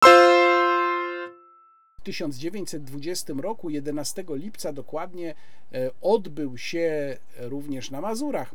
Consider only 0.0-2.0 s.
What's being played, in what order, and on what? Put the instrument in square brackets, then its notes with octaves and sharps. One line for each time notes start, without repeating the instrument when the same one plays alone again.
[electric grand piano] F4 C5 C6 E6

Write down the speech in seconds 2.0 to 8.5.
1920 roku, 11 lipca dokładnie, e, odbył się również na Mazurach